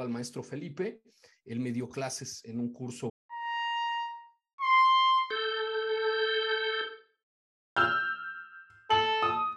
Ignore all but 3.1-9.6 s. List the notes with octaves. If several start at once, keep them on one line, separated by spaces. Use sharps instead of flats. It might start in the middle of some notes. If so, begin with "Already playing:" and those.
A#5
C6
A4 G6
E6 F6 G6
A4 F#7
D#6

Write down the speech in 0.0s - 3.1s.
al maestro Felipe, él me dio clases en un curso